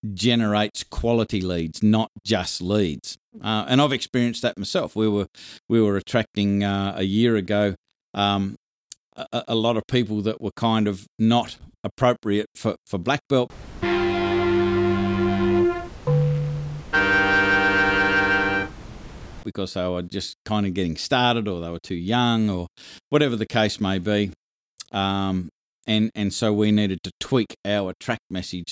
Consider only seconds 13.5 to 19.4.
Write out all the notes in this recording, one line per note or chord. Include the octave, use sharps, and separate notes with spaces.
G2 F4
D3
G2 D#3 G5